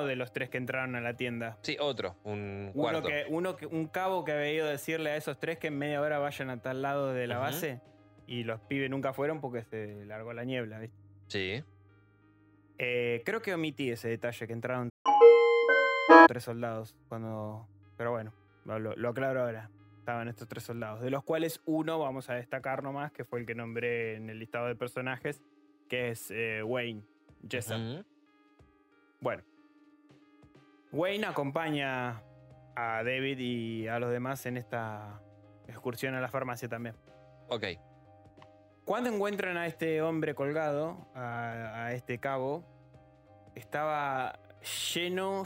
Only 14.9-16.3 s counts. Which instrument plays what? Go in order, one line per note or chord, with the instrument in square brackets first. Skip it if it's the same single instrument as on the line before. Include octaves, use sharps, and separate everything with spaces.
[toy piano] G#5 C6
[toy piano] A#4 [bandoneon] C6
[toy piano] C#5 [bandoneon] C6
[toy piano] D#4 B4 C#6 [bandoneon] E4 D#5 G#5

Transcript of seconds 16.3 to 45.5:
tres soldados cuando... Pero bueno, lo, aclaro ahora. Estaban estos tres soldados, de los cuales uno vamos a destacar nomás, que fue el que nombré en el listado de personajes, que es eh, Wayne Jessup. Bueno. Wayne acompaña a David y a los demás en esta excursión a la farmacia también. Ok. Cuando encuentran a este hombre colgado, a, a este cabo, estaba lleno,